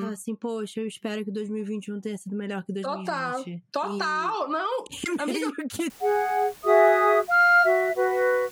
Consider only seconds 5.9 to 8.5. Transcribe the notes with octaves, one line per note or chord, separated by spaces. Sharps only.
G#4 F#5
F#4 G#4 E5 D#6
F5 F6
F#4 E5
F#4 B4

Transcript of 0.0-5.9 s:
uhum. assim, poxa, eu espero que 2021 tenha sido melhor que 2020. Total, total, e... não. Amigo, que